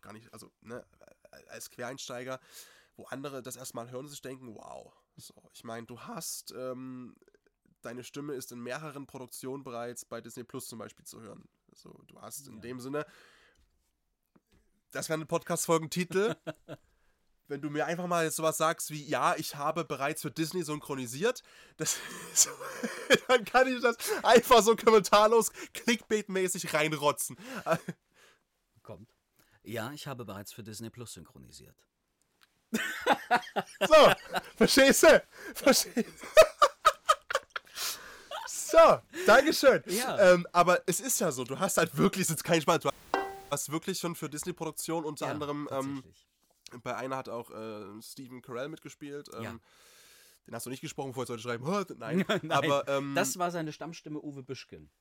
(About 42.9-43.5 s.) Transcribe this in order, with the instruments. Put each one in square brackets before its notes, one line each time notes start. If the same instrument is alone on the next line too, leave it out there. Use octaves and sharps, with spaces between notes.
[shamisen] G4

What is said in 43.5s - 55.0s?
hast wirklich schon für Disney-Produktion unter anderem, ähm. Bei einer hat auch äh, Stephen Carell mitgespielt. Ähm, Ja. Den hast du nicht gesprochen, bevor ich heute schreiben, nein, Nein, aber ähm, das war seine Stammstimme Uwe Büschken.